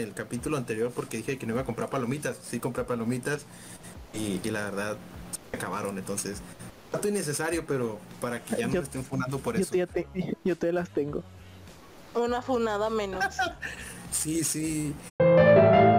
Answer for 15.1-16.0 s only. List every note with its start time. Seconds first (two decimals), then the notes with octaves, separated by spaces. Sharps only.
15.20 E3 C5
15.37 A2 D5
15.56 G3 E5
15.73 A2 F5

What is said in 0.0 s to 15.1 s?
el capítulo anterior porque dije que no iba a comprar palomitas. Sí compré palomitas y, y la verdad se acabaron. Entonces, dato innecesario, pero para que ya no Yo- estén funando por Yo eso. te, ya te- yo te las tengo. Una funada menos. Sí, sí.